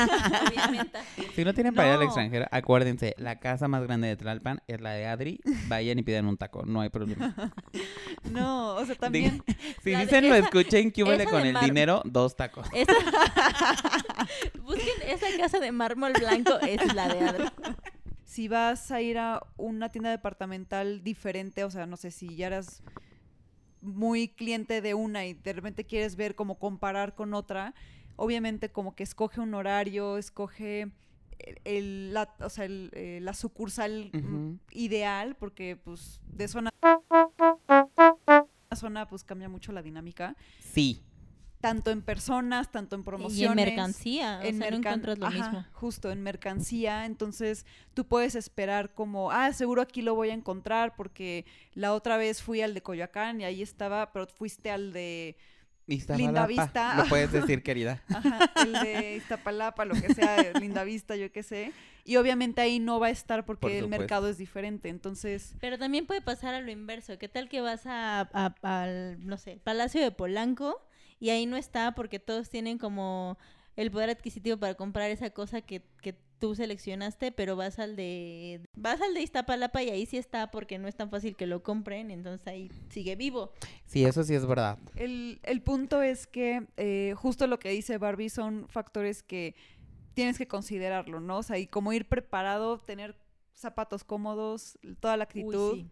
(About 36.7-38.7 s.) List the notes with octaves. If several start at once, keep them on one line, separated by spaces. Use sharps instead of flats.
E4
E4
E4
C#4
E4
D4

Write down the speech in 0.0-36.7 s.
Obviamente. Si no tienen para ir al extranjero, acuérdense, la casa más grande de Tlalpan es la de Adri. Vayan y pidan un taco, no hay problema. no, o sea, también... Si La de- dicen lo esa- escuchen, que esa con el mar- dinero, dos tacos. Esa... Busquen esa casa de mármol blanco, es la de Adri. Si vas a ir a una tienda departamental diferente, o sea, no sé si ya eras muy cliente de una y de repente quieres ver cómo comparar con otra, obviamente como que escoge un horario, escoge el, el- la, o sea, el, eh, la sucursal mm, ideal, porque pues de zona